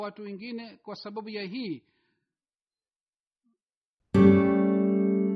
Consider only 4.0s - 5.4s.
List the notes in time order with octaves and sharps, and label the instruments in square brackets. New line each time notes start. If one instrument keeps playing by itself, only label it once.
[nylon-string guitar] G3 A3 C#4 G4 D5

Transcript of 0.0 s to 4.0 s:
watu wengine kwa sababu ya hii.